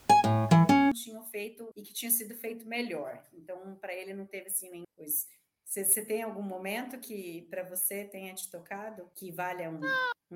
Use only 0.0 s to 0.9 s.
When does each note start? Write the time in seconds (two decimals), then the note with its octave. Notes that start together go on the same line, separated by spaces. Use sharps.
0.09 G#5
0.24 A2
0.51 E3
0.69 C#4